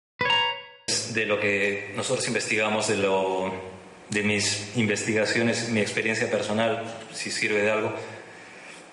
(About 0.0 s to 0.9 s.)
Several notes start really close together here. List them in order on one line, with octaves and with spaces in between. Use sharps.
B4 C#5 A#5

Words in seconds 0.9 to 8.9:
lo que, nosotros investigamos, de mis investigaciones, mi experiencia personal, si sirve de algo,